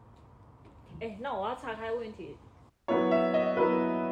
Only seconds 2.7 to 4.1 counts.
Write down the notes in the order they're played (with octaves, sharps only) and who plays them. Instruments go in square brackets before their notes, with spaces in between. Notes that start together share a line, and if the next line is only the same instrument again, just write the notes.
[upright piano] F#3 B3 E4 C#5
E5
D#5
F#3 B3 E4 B4